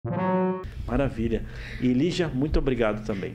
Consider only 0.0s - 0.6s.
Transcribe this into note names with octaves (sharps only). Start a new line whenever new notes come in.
A#2
F3
F#3